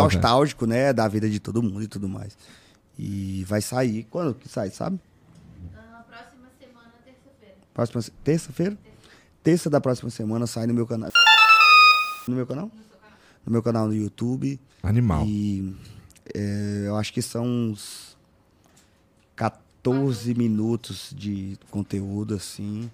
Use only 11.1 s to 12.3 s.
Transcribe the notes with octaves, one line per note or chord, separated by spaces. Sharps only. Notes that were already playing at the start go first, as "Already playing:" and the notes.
F6
A5
E6
E6
D#6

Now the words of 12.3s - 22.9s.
No meu canal? No meu canal no YouTube. Animal. E é, eu acho que são uns 14 minutos de conteúdo, assim.